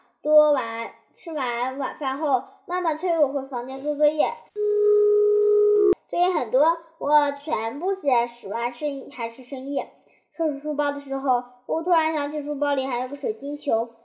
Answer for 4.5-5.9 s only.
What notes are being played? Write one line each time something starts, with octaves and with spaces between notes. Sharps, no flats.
G#4
A#4
G#4
A#4
G#4
A#4
A#4
G#4
F4